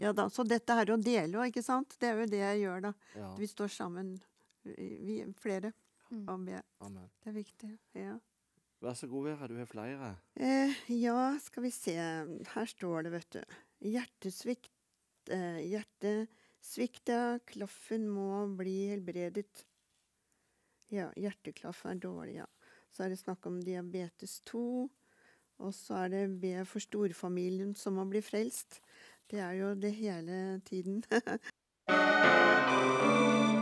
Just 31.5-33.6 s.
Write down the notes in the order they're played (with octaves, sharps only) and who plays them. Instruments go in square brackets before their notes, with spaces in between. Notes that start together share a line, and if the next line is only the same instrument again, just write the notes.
[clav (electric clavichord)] F#3 [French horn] G#3 [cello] D4 [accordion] D#5 F#5
[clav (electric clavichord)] D3 F3 D4 [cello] C4
[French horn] C3 [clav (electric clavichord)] B4 [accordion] D6
[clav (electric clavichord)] C#3 [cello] A3 D4 [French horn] B4